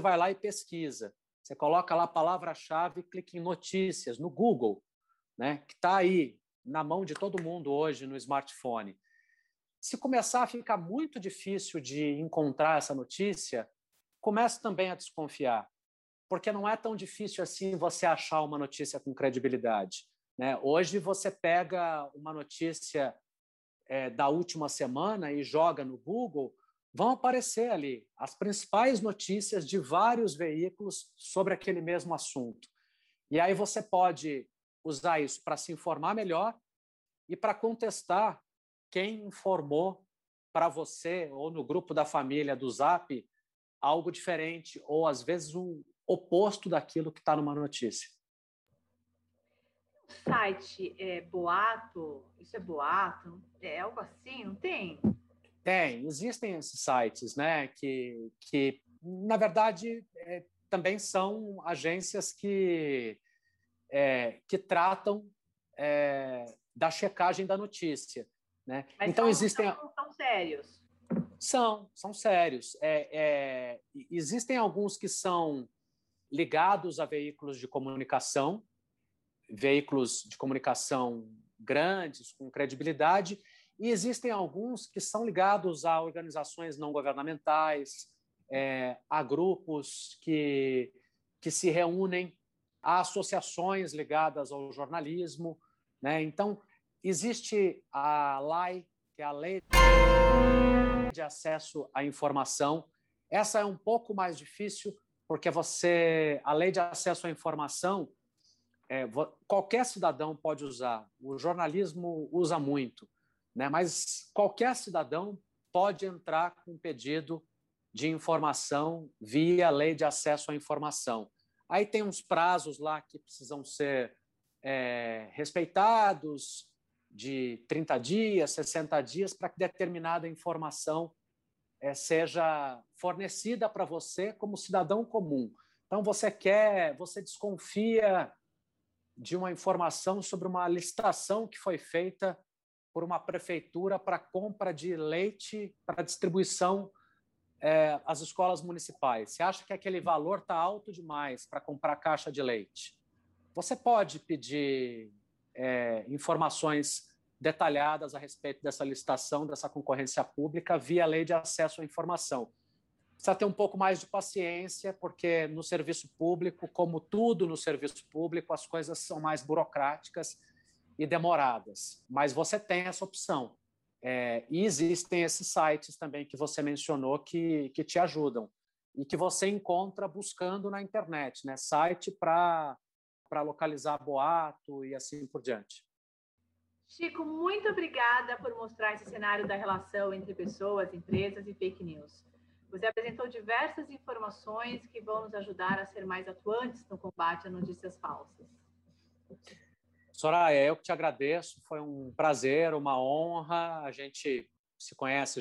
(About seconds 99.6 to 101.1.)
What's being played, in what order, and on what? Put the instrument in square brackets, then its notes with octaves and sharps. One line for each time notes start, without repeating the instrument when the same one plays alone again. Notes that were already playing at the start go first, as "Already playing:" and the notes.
[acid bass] F#1 [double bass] A2 E3 [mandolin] F4 A#5 C6 [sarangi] C5
[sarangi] B3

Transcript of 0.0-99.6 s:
vai lá e pesquisa. Você coloca lá a palavra-chave, clica em notícias no Google, né, que está aí na mão de todo mundo hoje no smartphone. Se começar a ficar muito difícil de encontrar essa notícia, comece também a desconfiar porque não é tão difícil assim você achar uma notícia com credibilidade. Né? Hoje você pega uma notícia é, da última semana e joga no Google, vão aparecer ali as principais notícias de vários veículos sobre aquele mesmo assunto. E aí você pode usar isso para se informar melhor e para contestar quem informou para você ou no grupo da família do Zap algo diferente ou às vezes um, oposto daquilo que está numa notícia. Site é boato, isso é boato, é algo assim, não tem? Tem, existem esses sites, né? Que, que na verdade, é, também são agências que, é, que tratam é, da checagem da notícia. Né? Mas então são, existem são, são sérios. São, são sérios. É, é, existem alguns que são ligados a veículos de comunicação, veículos de comunicação grandes, com credibilidade, e existem alguns que são ligados a organizações não governamentais, é, a grupos que, que se reúnem, a associações ligadas ao jornalismo. Né? Então, existe a LAI, que é a Lei